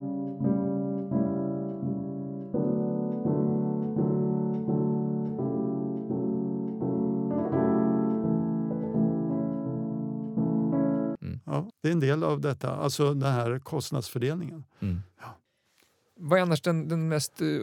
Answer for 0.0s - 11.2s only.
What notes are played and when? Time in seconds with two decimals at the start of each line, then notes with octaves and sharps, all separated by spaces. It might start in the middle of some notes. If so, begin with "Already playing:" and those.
Already playing: C#3 G3
0.40 C#3 G3
1.11 C#3 G3 C#4 E4
1.82 C#3 G3
2.54 D3 F#3 A3 B3 D4
3.25 D3 F#3 A3
3.96 D3 F#3 A3
4.68 D3 F#3 A3
5.27 A4
5.38 C#3 F#3 A3 E4 G4
6.09 C#3 F#3 A3
6.81 C#3 F#3 A3
7.31 D4
7.38 E4
7.45 F#4
7.52 C#3 F#3 A3 E4 G4
8.23 C#3 E3 A3
8.71 B4
8.83 A4
8.94 C#3 E3 A3 E4 G4
9.30 C#4 E4
9.65 C#3 E3 A3
10.37 C#3 E3 A3
10.72 C#4 E4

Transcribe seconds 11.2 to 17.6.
Mm. Ja, det är en del av detta, alltså den här kostnadsfördelningen. Mm. Ja. Vad är annars den, den mest eh,